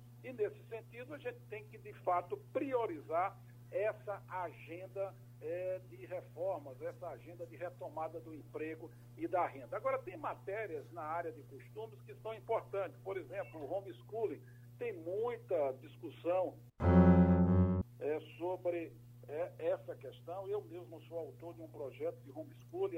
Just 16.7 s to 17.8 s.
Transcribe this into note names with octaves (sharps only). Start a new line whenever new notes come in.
F2 F#3
F#2